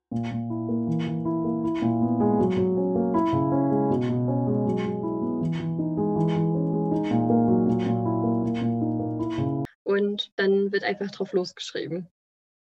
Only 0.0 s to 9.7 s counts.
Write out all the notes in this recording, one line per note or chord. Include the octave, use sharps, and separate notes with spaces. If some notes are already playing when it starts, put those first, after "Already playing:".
A#2
A#2
E4
A#3
E3
E3
E4
A#3
E4
A#2
B3
G#3
F#3
F#3
C#4
A#3
E4
C#3
C#4
G#3
B2
B2
C#4
G#3
F#3
F#3
E4
B3
E3
E3
D#4
G#3
E3
E3
C#4
G#3
D#4
A#2
A#3
F#3
A#2
A#2
E4
A#3
A#2
A#2
D#4
A#3
E4
C#3